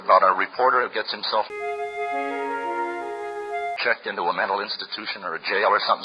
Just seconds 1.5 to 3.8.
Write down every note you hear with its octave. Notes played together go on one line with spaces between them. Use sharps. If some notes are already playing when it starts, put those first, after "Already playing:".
Already playing: G#4
F5
F5
G#4
C#4
A#4
A#4
F4
F5
G#4
G#4
G#4
F5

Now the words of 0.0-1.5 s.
about a reporter who gets himself